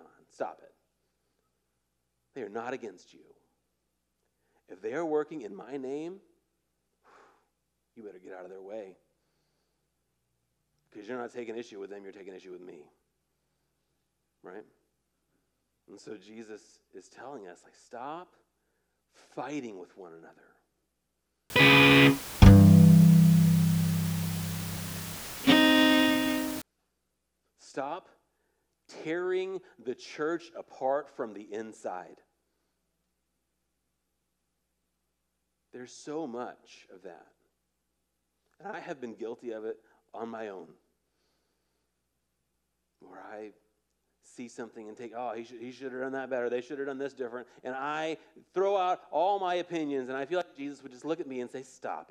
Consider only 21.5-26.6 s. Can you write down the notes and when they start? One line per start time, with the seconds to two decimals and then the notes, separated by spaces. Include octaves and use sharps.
21.56 C#3 B4
22.42 G2 E3
25.45 C4 D#4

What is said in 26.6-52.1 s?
Stop tearing the church apart from the inside. There's so much of that. And I have been guilty of it on my own, where I see something and take, oh, he should, he should have done that better. They should have done this different. And I throw out all my opinions, and I feel like Jesus would just look at me and say, stop